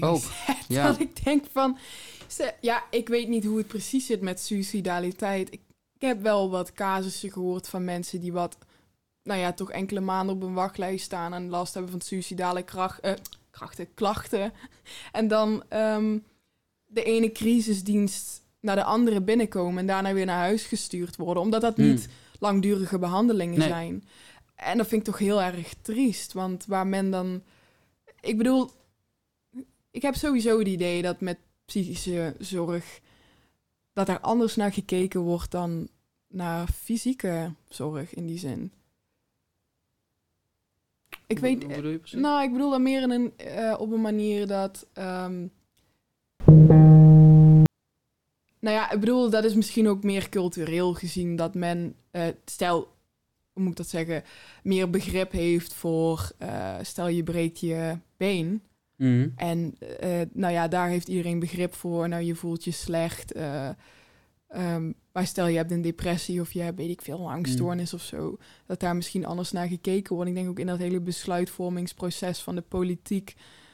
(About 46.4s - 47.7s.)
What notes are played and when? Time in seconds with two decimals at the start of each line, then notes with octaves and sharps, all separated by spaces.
46.48 D#3
46.70 D#3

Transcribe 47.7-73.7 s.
nou ja, ik bedoel, dat is misschien ook meer cultureel gezien... dat men, eh, stel, hoe moet ik dat zeggen... meer begrip heeft voor... eh, stel, je breekt je been... Mhm. En eh, nou ja, daar heeft iedereen begrip voor. Nou, je voelt je slecht. Ehm, maar stel je hebt een depressie of je hebt, weet ik veel, een angststoornis of zo. Dat daar misschien anders naar gekeken wordt. Ik denk ook in dat hele besluitvormingsproces van de politiek.